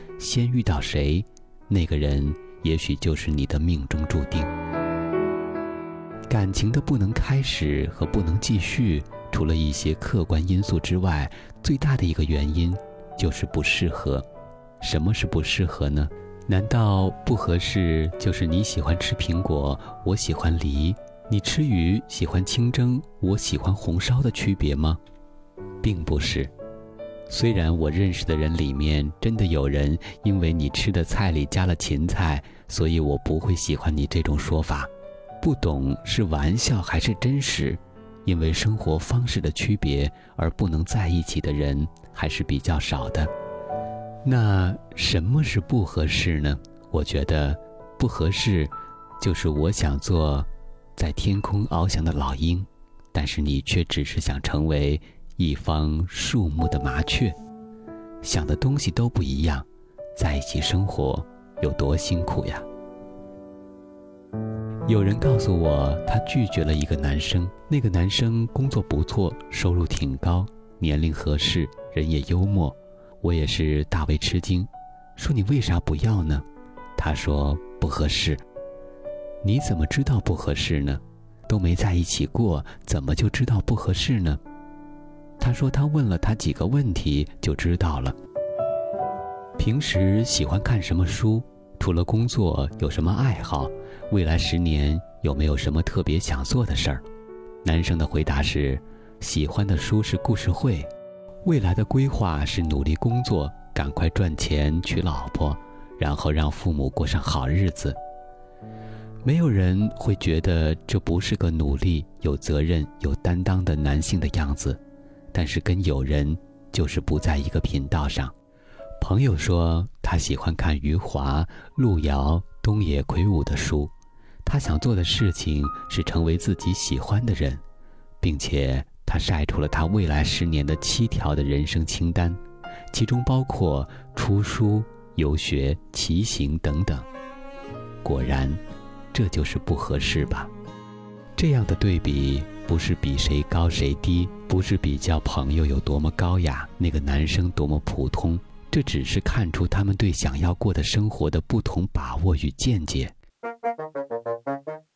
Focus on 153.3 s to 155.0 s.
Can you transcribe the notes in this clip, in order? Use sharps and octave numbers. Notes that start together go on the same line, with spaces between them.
A#3
A#3
D#3
C#3
A#2
A#2
C#3
D#3